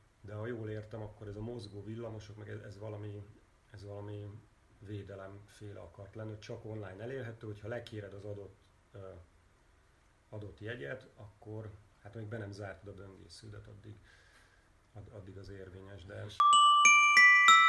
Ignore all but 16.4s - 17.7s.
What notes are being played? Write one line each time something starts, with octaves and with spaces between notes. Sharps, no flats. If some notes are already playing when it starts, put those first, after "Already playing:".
Already playing: D6
F#7
D7
B6
E6